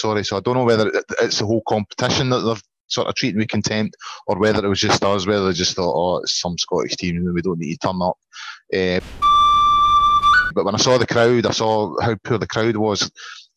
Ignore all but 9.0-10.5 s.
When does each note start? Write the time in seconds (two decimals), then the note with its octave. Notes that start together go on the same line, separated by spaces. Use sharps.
9.22 D6
10.22 D6
10.34 F#6